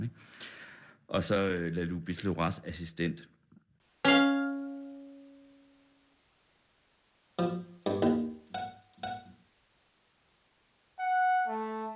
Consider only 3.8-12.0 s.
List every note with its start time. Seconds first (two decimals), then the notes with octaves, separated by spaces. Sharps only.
4.05 C#4 F5
7.39 F3
7.86 G2
8.02 D#2
8.55 F#5
9.04 F#5
10.99 F#5
11.48 A3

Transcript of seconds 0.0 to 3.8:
Ikke? Og så øh, La Lubis Leroys assistent.